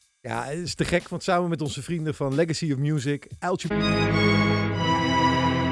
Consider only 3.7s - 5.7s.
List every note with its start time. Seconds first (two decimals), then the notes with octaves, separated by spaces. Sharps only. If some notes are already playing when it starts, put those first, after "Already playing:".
Already playing: G#1 G#2 E3 G#3
3.82 D#6
4.13 C#6
4.76 F2 C3 E3 B5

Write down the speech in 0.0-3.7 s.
Ja, het is te gek, want samen met onze vrienden van Legacy of Music, Algae